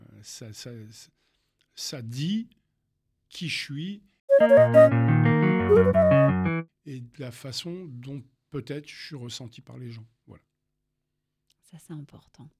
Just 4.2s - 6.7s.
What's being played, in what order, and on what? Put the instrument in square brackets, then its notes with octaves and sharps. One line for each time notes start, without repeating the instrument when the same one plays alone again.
[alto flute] C#5
[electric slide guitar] A#3 [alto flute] D#5
[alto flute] C#5
[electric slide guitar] A#2 [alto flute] D#5
[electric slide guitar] C#4 [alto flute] D#5
[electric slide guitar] A#2
D#3
A#3
F#3
F#2
[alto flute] G#4
[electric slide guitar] F#2 [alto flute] A#4
[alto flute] B4
[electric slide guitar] F#2 [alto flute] E5
[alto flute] D#5
[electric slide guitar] C#3
F#2
E3